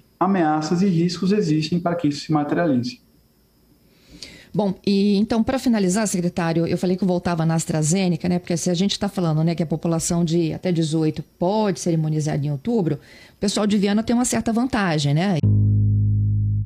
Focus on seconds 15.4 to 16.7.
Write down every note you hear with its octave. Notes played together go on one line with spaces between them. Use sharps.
G#1